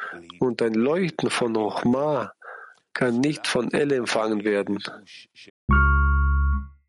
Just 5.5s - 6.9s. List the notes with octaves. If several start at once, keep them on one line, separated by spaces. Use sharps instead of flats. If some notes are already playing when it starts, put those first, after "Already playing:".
C#2 C#6 F6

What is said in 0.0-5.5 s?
Und ein Leuchten von Chochma kann nicht von Elle empfangen werden,